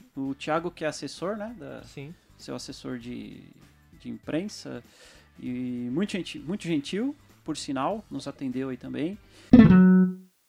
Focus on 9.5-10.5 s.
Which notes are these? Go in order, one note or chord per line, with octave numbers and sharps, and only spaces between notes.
B3
A3
E3
F#3